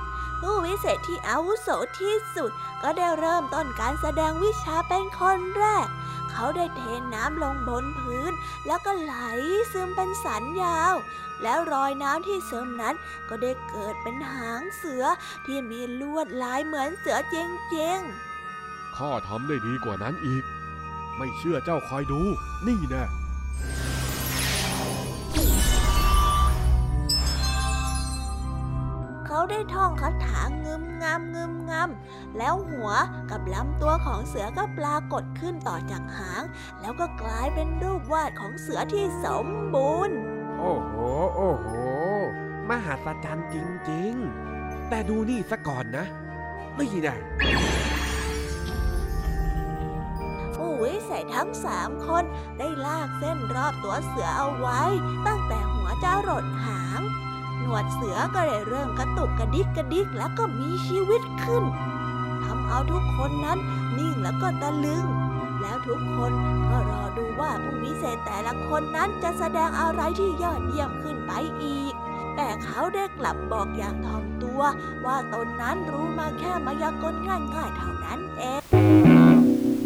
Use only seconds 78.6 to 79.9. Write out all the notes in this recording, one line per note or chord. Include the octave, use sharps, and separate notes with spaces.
G#2 F#4
D#4
E3 B3 C#4
C#4
B3